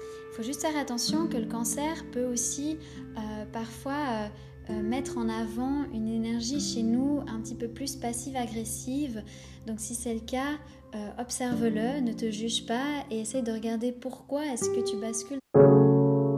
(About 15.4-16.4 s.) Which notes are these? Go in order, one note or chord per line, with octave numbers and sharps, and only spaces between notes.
C#3 F#3 A3 G#4